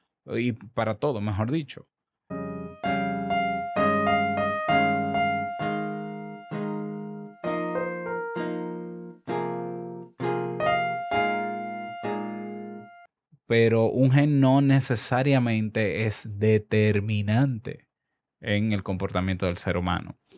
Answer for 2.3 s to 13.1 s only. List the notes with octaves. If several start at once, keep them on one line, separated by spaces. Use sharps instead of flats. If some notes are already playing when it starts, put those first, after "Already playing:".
Already playing: F2 C#3 G3 C#4 D#5
F2 C#3 G3 C#4 F5
F5
G2 D#3 G#3 C#4 D#5
F5
D#5
G2 D#3 G#3 C#4 F5
F5
D#3 G#3 D#4 F5
D#3 G#3 D#4
F3 A#3 D#4 D#5
C5
A#4
F3 A#3 D#4
C3 F3 A#3 F4 G#4
C3 F3 A#3 F4 G#4
D#5
F5
A#2 G#3 D#4 G#4 F5
A#2 G#3 D#4 G#4